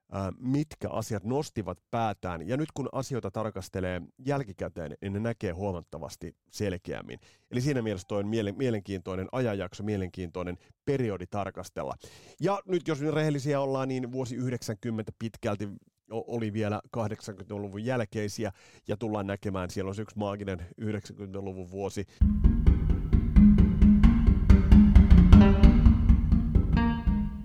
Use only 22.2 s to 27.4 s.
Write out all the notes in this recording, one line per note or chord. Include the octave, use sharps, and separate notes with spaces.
G#3
A#3
C4
C4
A#3
G#3
F3
G#3
A#3
G3
G3
G#3
G3
G3
F3
G#3
G3
A#3
A#3
A#3
A#3
C4
C4
A#3
G#3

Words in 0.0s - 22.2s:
mitkä asiat nostivat päätään. Ja nyt kun asioita tarkastelee jälkikäteen, niin ne näkee huomattavasti selkeämmin. Eli siinä mielessä toi on mielenkiintoinen ajanjakso, mielenkiintoinen periodi tarkastella. Ja nyt jos rehellisiä ollaan, niin vuosi 90 pitkälti oli vielä 80-luvun jälkeisiä ja tullaan näkemään, siellä on yksi maaginen 90-luvun vuosi,